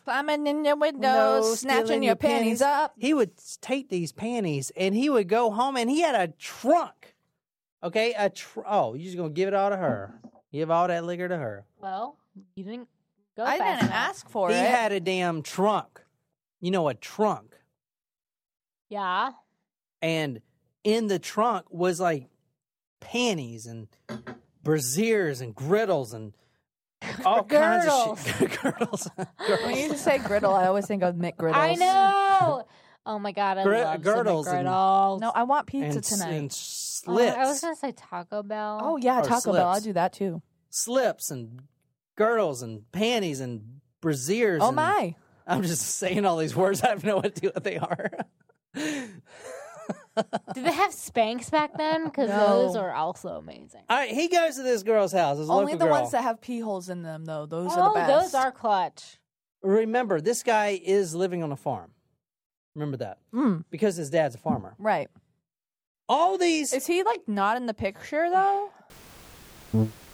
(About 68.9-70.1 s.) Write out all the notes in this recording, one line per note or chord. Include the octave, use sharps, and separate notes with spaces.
A2